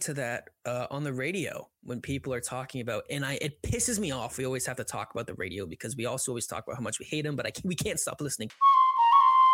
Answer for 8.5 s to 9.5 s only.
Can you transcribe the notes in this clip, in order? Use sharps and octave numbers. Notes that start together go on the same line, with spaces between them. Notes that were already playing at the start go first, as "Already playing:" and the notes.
C#6
C6
A#5
C#6
C6